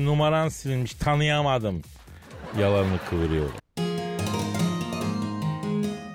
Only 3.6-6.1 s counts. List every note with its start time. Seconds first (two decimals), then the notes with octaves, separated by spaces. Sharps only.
3.77 F3 G#4
3.98 A#3
4.19 G#2 D#5
4.26 C5
4.34 A#4
4.39 D#4 C5
4.54 F5
4.59 F3 D#5
4.81 A#3
4.93 D#5
5.01 G#2 C5
5.22 D#4
5.42 D#3
5.63 G#3
5.83 D#2 D#5